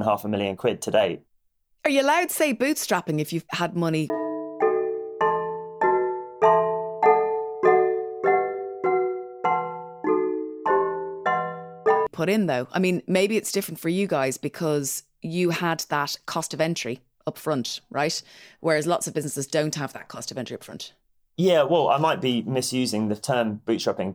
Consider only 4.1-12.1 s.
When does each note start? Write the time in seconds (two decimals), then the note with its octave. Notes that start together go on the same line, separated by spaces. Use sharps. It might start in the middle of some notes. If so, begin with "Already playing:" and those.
Already playing: D#4 A4 E5 B5
4.60 F#4 A4 D#5 G5
5.21 A4 D#5 A5 C6
5.81 F#4 B4 D#5 A5
6.42 A4 E5 A5 C6
7.03 A4 D#5 F#5 A5
7.63 F#4 A4 D#5 F#5
8.24 G4 B4 D#5 F#5
8.84 F#4 B4 F#5
9.44 B4 F#5 A5 C6
10.04 D#4 F#4 A4
10.66 G4 C5 D#5 A5 C6
11.26 B4 D#5 F#5 C6
11.86 A4 D#5 G5 B5